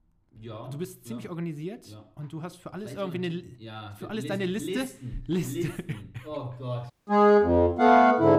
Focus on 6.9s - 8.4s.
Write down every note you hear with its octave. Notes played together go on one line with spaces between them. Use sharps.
G#3 G#4
F2
A3 B3 F5 F#5
G#2 D3 E4